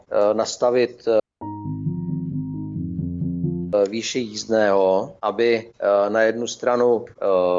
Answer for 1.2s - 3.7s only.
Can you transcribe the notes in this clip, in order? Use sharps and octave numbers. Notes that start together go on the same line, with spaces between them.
G#2 A#5
G#1
F3
G#1
G#1
G#2
F2
F2
F2
F3